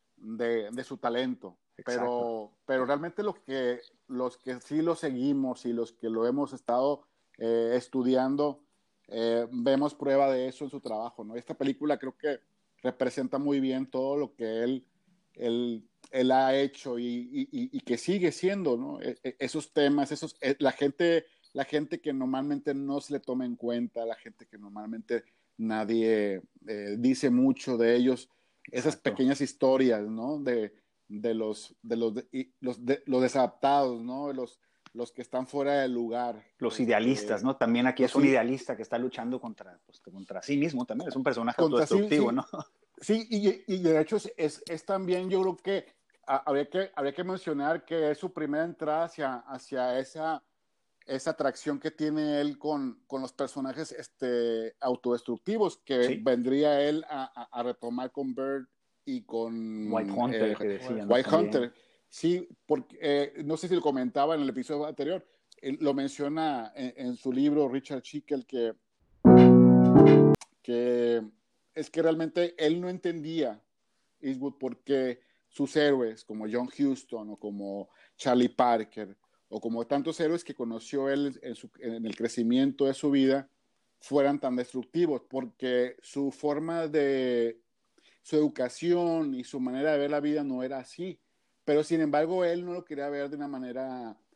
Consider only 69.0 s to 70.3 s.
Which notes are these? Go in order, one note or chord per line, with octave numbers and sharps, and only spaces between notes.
B2 F#3 B3 F#4
D3 A3 E4 G4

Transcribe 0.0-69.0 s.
de, de, su talento. Pero, pero realmente lo que, los que sí lo seguimos y los que lo hemos estado eh, estudiando, eh, vemos prueba de eso en su trabajo, ¿no? Esta película creo que representa muy bien todo lo que él, él, él ha hecho y, y, y, que sigue siendo, ¿no? E, e, esos temas, esos, la gente, la gente que normalmente no se le toma en cuenta, la gente que normalmente nadie eh, dice mucho de ellos, esas pequeñas historias, ¿no? De, de los, de los, de, los, de, los desadaptados, ¿no? Los, los que están fuera del lugar. Los idealistas, ¿no? También aquí es un idealista que está luchando contra, pues, contra sí mismo también, es un personaje autodestructivo, sí, ¿no? Sí, y, y, de hecho es, es, también, yo creo que habría, que habría que mencionar que es su primera entrada hacia, hacia esa, esa atracción que tiene él con, con los personajes este, autodestructivos que sí. vendría él a, a, retomar con Bird y con White Hunter, eh, que decían, White Hunter. Sí, porque eh, no sé si lo comentaba en el episodio anterior, él lo menciona en, en, su libro Richard Schickel que,